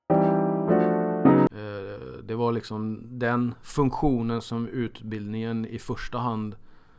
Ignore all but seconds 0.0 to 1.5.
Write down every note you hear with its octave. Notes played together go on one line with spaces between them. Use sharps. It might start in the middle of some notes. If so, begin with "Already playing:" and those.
E3 G3 C4 D#4 G4
F3 A3 D4 F#4
C#3 F#3 B3 D#4